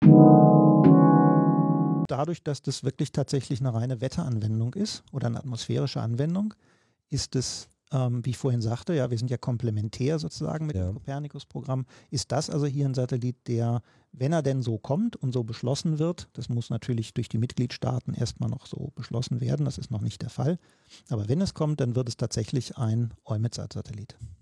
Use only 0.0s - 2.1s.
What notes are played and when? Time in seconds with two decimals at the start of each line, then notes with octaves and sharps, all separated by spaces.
0.02 D3 D#3 F3 G#3 B3
0.84 E3 C#4 F#4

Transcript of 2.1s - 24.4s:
dadurch, dass das wirklich tatsächlich eine reine Wetteranwendung ist oder eine atmosphärische Anwendung, ist es, ähm, wie ich vorhin sagte, ja, wir sind ja komplementär sozusagen mit ja. dem Copernicus-Programm, ist das also hier ein Satellit, der, wenn er denn so kommt und so beschlossen wird, das muss natürlich durch die Mitgliedstaaten erstmal noch so beschlossen werden, das ist noch nicht der Fall, aber wenn es kommt, dann wird es tatsächlich ein EUMETSAT-Satellit.